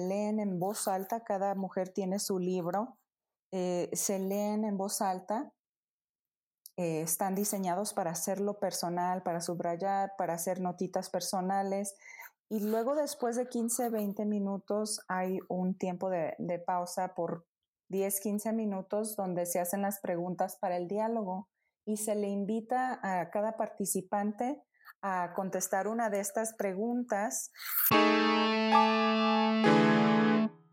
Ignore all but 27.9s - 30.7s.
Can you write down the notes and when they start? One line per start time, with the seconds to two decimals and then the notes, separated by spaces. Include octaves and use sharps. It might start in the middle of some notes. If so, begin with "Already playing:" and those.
27.91 A3 D#4 G#4 C#6
28.72 G#5 A5 D6
29.64 D3 E3 G#4